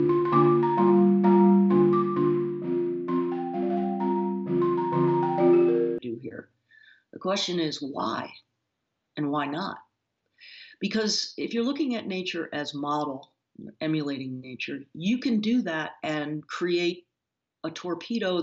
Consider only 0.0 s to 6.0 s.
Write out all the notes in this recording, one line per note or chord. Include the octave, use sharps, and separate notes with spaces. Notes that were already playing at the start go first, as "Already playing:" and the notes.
Already playing: D3 A#3 D4 F4
C6
C6
D3 A#3 D4 F4 D6
A#5
G3 A#3 F4 C6
G3 A#3 F4 A#5
D3 A#3 D4 F4 C6
D6
D3 A#3 D4 F4 C6
F3 C4 F4
F3 C4 F4 C6
G5
G3 C4 F4 F5
D5
F5
G5
G3 C4 F4 A#5
D3 F3 C4 F4
C6
A#5
D3 F3 C4 F4 C6
A#5
G5
F3 C4 F4 D5
G4
A#4